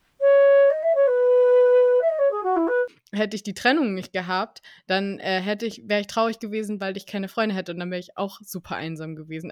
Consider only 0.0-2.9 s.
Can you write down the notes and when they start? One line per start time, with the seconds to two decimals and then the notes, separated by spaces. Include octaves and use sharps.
0.20 C#5
0.69 D#5
0.82 E5
0.95 C#5
1.07 B4
2.01 E5
2.08 D#5
2.18 C#5
2.30 G#4
2.43 F#4
2.56 E4
2.67 B4